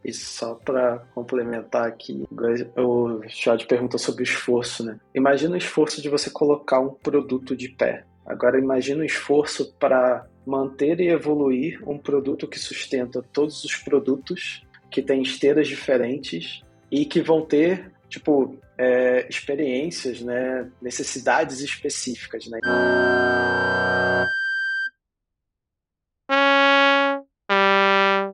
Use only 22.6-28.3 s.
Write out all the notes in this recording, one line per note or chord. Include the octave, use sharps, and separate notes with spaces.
F#2 B2 G6
C#4
G3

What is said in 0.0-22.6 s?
E só para complementar aqui, o Chad pergunta sobre o esforço, né? Imagina o esforço de você colocar um produto de pé. Agora imagina o esforço para manter e evoluir um produto que sustenta todos os produtos, que tem esteiras diferentes e que vão ter, tipo, é, experiências, né, necessidades específicas, né?